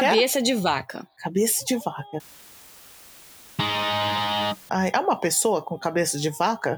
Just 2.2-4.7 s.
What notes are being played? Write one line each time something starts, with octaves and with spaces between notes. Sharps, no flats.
G#3 D#4